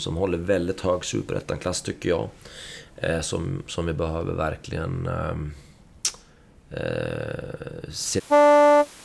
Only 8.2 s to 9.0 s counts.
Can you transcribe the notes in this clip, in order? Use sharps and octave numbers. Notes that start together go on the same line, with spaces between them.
D4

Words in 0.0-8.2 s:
som håller väldigt hög superettan-klass tycker jag. Eh, som, som vi behöver verkligen ehm, eh, se